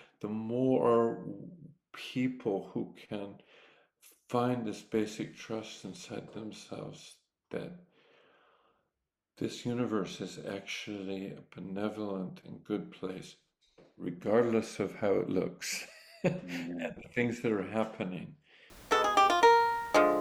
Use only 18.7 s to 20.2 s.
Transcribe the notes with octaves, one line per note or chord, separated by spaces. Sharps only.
B2 G#3 B3 A4
G#4
G4
F4
A#4
D3 F3 G#3